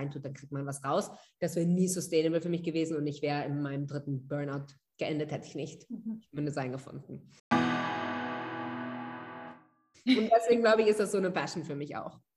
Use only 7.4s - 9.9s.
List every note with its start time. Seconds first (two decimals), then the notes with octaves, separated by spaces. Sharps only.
7.51 G#1 B2 E3 B3 D6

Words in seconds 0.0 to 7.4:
reintut, dann kriegt man was raus, das wäre nie sustainable für mich gewesen und ich wäre in meinem dritten Burnout geendet, hätte ich nicht. Mhm. Ich bin Design gefunden.